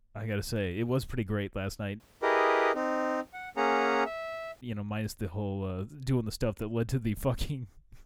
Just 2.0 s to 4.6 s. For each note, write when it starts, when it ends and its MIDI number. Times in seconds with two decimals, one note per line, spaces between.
2.22 2.72 64
2.22 2.72 67
2.22 2.72 68
2.22 2.72 70
2.22 2.72 71
2.22 2.72 75
2.75 3.20 60
2.75 3.20 63
3.33 3.49 78
3.57 4.04 58
3.57 4.04 61
3.57 4.04 68
3.57 4.04 78
3.57 4.04 82
4.06 4.51 76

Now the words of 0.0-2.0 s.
I gotta say, it was pretty great last night.